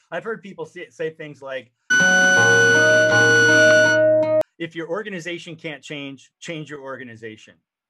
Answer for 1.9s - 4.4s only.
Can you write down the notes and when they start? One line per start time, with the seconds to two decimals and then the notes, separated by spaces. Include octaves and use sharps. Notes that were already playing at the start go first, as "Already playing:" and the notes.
Already playing: F#6
2.00 F#3
2.36 A#2
2.74 D#4
3.11 A#2 F#6
3.48 D#4
3.85 D#4
4.22 D#4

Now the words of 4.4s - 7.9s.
if your organization can't change, change your organization